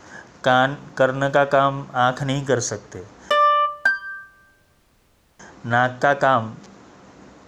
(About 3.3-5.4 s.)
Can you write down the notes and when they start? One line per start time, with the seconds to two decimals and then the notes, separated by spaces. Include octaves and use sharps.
3.31 D5
3.85 G6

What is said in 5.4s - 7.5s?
नाक का काम